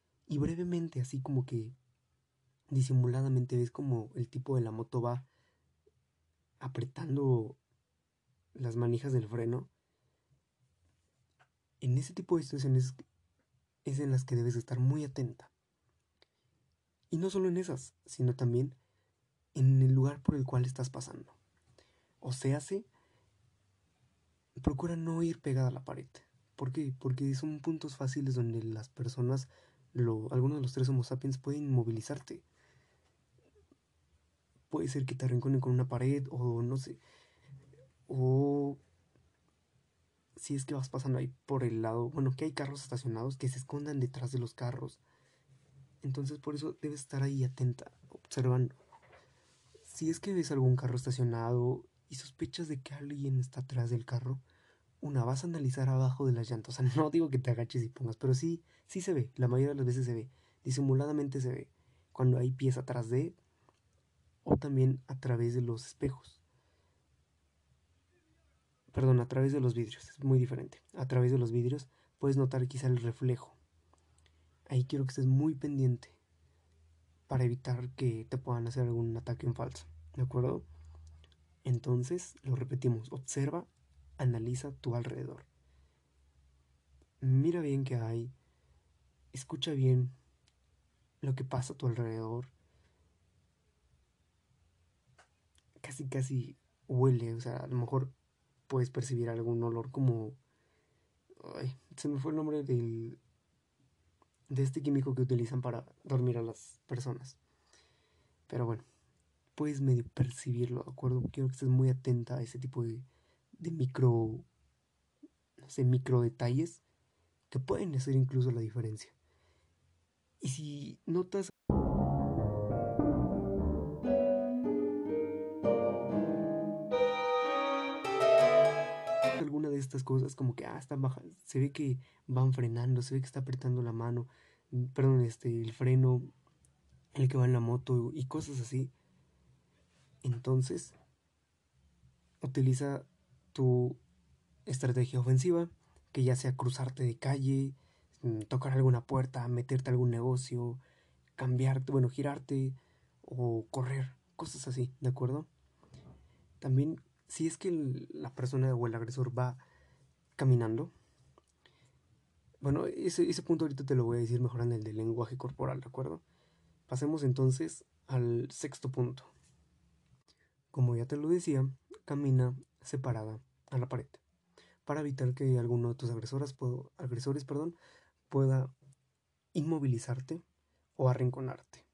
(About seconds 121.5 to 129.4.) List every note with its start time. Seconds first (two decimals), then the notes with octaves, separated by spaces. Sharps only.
121.69 C2
121.86 F#1
121.98 C#2
122.18 E2
122.37 G#2
122.70 A#2
122.99 D4
123.11 B1
123.32 G3
123.58 D2
124.03 B3 B4 C#5 E5
124.64 D4 G#4
125.05 D#4 A#4
125.63 C3 G#3 F4 A#4 C5 D5
126.09 D#3 G#3 D4 E4 B4
126.91 A#4 B4 G5 D#6
127.41 C#4 D#4
128.04 G4 A4
128.20 D#4 A#4 E5
128.38 D3 B3 E4
128.65 G#5
129.07 E5
129.22 F3 G3 C4 A5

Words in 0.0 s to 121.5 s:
y brevemente así como que disimuladamente ves como el tipo de la moto va apretando las manijas del freno en ese tipo de situaciones es en las que debes estar muy atenta y no solo en esas sino también en el lugar por el cual estás pasando o sea, se procura no ir pegada a la pared. Porque son puntos fáciles donde las personas, lo, algunos de los tres Homo sapiens, pueden movilizarte. Puede ser que te arrinconen con una pared o no sé. O si es que vas pasando ahí por el lado, bueno, que hay carros estacionados que se escondan detrás de los carros. Entonces por eso debes estar ahí atenta, observando. Si es que ves algún carro estacionado y sospechas de que alguien está atrás del carro, una, vas a analizar abajo de las llantas. O sea, no digo que te agaches y pongas, pero sí, sí se ve. La mayoría de las veces se ve. Disimuladamente se ve. Cuando hay pies atrás de o también a través de los espejos. Perdón, a través de los vidrios. Es muy diferente. A través de los vidrios puedes notar quizá el reflejo. Ahí quiero que estés muy pendiente para evitar que te puedan hacer algún ataque en falso. ¿De acuerdo? Entonces, lo repetimos, observa, analiza tu alrededor. Mira bien qué hay, escucha bien lo que pasa a tu alrededor. Casi, casi huele, o sea, a lo mejor puedes percibir algún olor como... Ay, se me fue el nombre del... de este químico que utilizan para dormir a las personas. Pero bueno, puedes medio percibirlo, ¿de acuerdo? Quiero que estés muy atenta a ese tipo de, de micro, no sé, micro detalles que pueden hacer incluso la diferencia. Y si notas